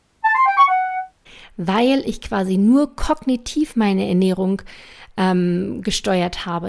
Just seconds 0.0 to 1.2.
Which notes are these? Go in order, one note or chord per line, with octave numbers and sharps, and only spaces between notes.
A5
C6
G5
C#6
F#5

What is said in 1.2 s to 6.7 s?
Weil ich quasi nur kognitiv meine Ernährung ähm, gesteuert habe.